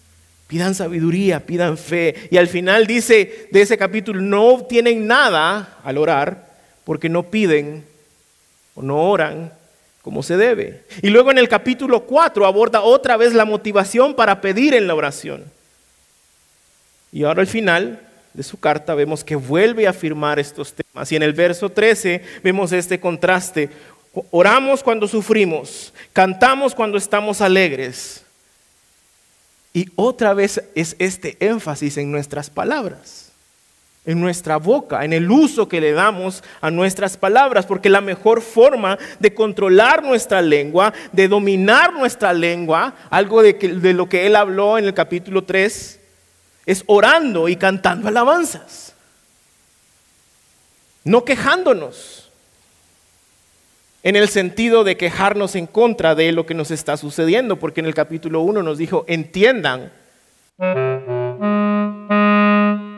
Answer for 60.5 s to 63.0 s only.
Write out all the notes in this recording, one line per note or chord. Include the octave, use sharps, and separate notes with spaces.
F#3
C3
B2
G#3
G#3